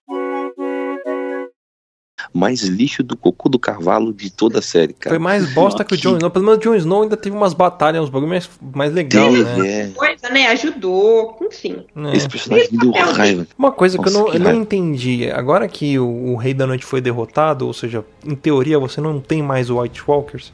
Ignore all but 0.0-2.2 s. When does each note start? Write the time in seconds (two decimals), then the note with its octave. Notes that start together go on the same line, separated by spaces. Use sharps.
0.08 C#4 F#4 B4 F#5 B5
0.33 G#5 C#6
0.57 C#4 F#4 B4
0.94 C#5
1.04 C#4 F#4 B4 D#5
1.28 C#5